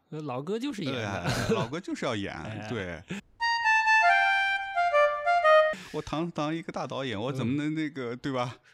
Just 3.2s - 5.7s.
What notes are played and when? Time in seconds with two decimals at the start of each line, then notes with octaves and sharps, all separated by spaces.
3.41 A#5
3.64 A5
3.86 A5
4.03 F5
4.09 G5
4.76 F5
4.93 D5
5.26 F5
5.44 D#5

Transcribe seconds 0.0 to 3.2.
呃老哥就是演老哥就是要演， 哎对